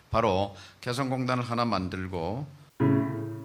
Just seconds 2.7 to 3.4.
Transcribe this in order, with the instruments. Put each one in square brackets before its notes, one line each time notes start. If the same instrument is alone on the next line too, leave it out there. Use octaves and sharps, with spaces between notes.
[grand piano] A2 C#3